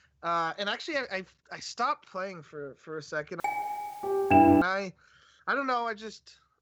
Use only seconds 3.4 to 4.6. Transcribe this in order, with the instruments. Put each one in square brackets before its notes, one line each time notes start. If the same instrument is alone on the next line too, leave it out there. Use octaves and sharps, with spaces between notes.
[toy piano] G#5
[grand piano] G4
[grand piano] G2 E4 E7 [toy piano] D4